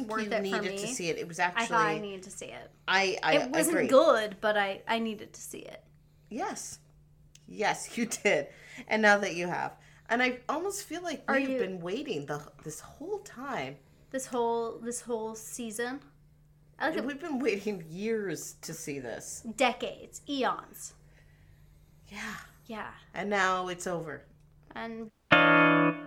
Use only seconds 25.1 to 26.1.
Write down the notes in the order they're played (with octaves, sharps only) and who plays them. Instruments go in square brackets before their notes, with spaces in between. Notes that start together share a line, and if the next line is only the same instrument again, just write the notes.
[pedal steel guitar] E3 D4 C#5 D#5 F5